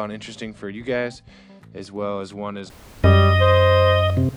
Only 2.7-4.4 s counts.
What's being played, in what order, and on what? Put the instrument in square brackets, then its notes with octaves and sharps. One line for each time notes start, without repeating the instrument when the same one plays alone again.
[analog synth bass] F#2 [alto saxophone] G3 [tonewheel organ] D#5
[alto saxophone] C5
[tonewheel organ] C3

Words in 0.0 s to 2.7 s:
and interesting for you guys, as well as one is